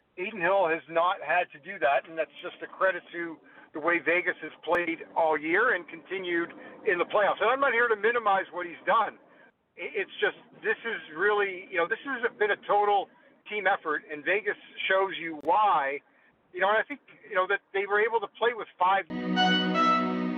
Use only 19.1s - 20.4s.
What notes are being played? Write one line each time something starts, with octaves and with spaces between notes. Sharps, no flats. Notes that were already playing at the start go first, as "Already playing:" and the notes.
Already playing: F#3 B3 D#4
F#5
E5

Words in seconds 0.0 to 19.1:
Adin Hill has not had to do that, and that's just a credit to the way Vegas has played all year and continued in the playoffs. And I'm not here to minimize what he's done. It's just this is really, you know, this has been a total team effort, and Vegas shows you why you know, and I think you know that they were able to play with five